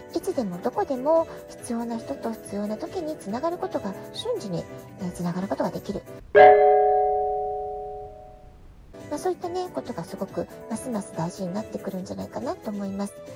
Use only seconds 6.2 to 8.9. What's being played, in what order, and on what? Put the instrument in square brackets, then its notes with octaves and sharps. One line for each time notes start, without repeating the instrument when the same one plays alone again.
[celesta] G#4 D5 D#5 F#5